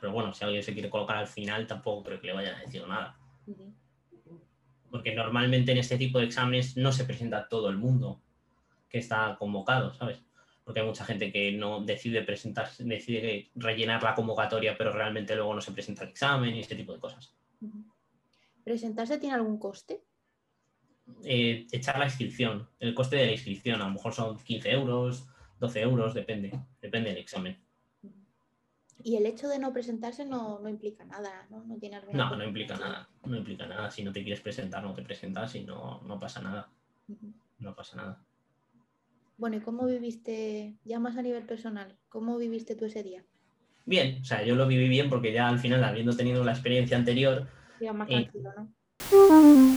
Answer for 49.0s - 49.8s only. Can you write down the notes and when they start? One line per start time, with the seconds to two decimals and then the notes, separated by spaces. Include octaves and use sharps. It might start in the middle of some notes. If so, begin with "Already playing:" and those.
49.12 G4
49.29 D#4
49.43 D4
49.55 C4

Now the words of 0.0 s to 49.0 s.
Pero bueno, si alguien se quiere colocar al final, tampoco creo que le vayan a decir nada. Porque normalmente en este tipo de exámenes no se presenta todo el mundo que está convocado, ¿sabes? Porque hay mucha gente que no decide presentarse, decide rellenar la convocatoria, pero realmente luego no se presenta el examen y ese tipo de cosas. ¿Presentarse tiene algún coste? Eh, echar la inscripción, el coste de la inscripción, a lo mejor son 15 euros, 12 euros, depende, depende del examen. Y el hecho de no presentarse no, implica nada, ¿no? No, tiene no, no implica nada, no implica nada. Si no te quieres presentar, no te presentas y no, no pasa nada. No pasa nada. Bueno, ¿y cómo viviste, ya más a nivel personal, cómo viviste tú ese día? Bien, o sea, yo lo viví bien porque ya al final, habiendo tenido la experiencia anterior, más eh, tranquilo, ¿no?